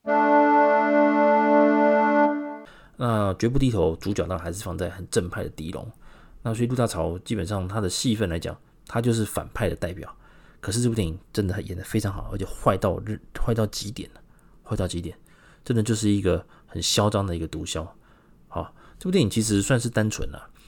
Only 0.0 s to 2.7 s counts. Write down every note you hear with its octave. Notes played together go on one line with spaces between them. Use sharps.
A3 D4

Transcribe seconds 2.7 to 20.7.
那绝不低头，主角当然还是放在很正派的狄龙。那所以陆大潮基本上他的戏份来讲，他就是反派的代表。可是这部电影真的演的非常好，而且坏到日坏到极点了，坏到极点。真的就是一个很嚣张的一个毒枭。好，这部电影其实算是单纯了。